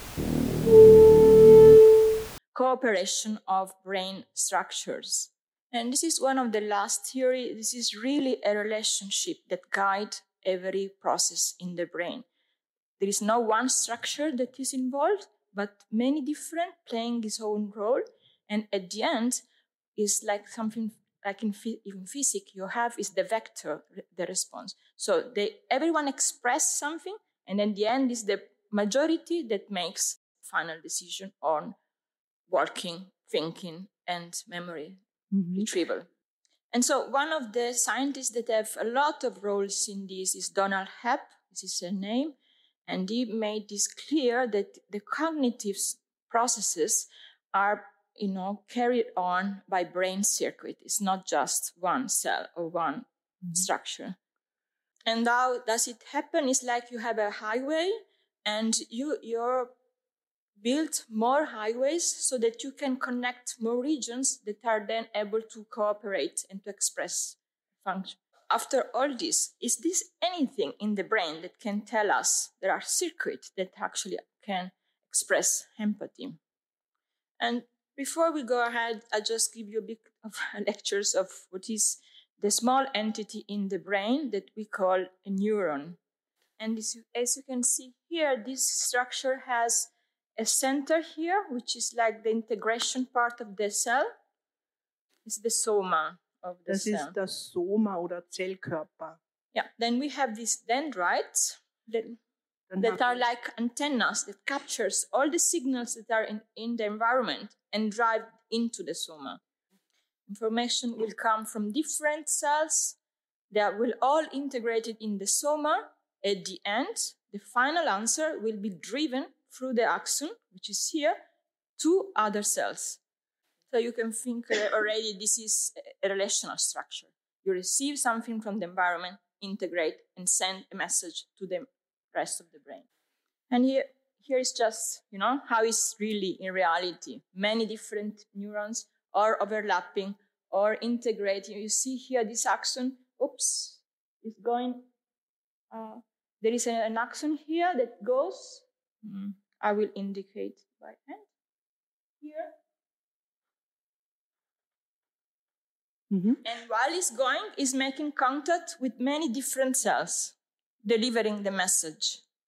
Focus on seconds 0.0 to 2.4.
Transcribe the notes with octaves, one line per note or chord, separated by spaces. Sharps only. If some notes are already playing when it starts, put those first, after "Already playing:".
D#1
A4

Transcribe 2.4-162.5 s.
cooperation of brain structures. And this is one of the last theory. This is really a relationship that guide every process in the brain. There is no one structure that is involved, but many different playing its own role. And at the end, is like something like in, in physics you have is the vector, the response. So they, everyone express something and in the end is the majority that makes final decision on working, thinking and memory mm-hmm. retrieval. And so one of the scientists that have a lot of roles in this is Donald Hebb. This is her name. And he made this clear that the cognitive processes are you know, carried on by brain circuit. It's not just one cell or one mm-hmm. structure. And how does it happen? It's like you have a highway and you, you're build more highways so that you can connect more regions that are then able to cooperate and to express function. After all this, is this anything in the brain that can tell us there are circuits that actually can express empathy? And before we go ahead, I'll just give you a bit of lectures of what is the small entity in the brain that we call a neuron. And as you can see here, this structure has a center here, which is like the integration part of the cell. It's the soma of the das cell. Das ist das Soma oder Zellkörper. Yeah. Then we have these dendrites that that are like antennas that captures all the signals that are in, in the environment and drive into the soma. Information will come from different cells that will all integrated in the soma. At the end, the final answer will be driven through the axon, which is here, to other cells. So you can think already this is a relational structure. You receive something from the environment, integrate, and send a message to the rest of the brain. And here, here is just, you know, how it's really in reality. Many different neurons are overlapping or integrating. You see here this axon, oops, is going, uh, there is an axon here that goes, mm, I will indicate by hand here. Mm-hmm. And while it's going, it's making contact with many different cells delivering the message.